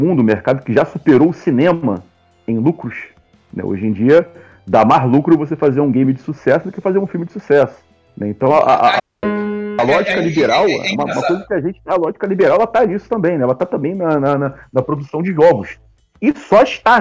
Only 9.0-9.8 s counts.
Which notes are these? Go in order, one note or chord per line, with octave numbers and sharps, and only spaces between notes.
G#3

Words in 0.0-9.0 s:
mundo, o mercado que já superou o cinema em lucros. Né? Hoje em dia dá mais lucro você fazer um game de sucesso do que fazer um filme de sucesso. Né? Então a, a,